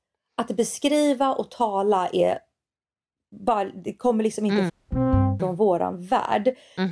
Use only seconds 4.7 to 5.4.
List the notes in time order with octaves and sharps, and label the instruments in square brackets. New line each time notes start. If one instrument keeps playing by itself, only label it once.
[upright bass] B2 [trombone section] C4
[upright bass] G2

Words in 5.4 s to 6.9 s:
från våran värld. Mhm.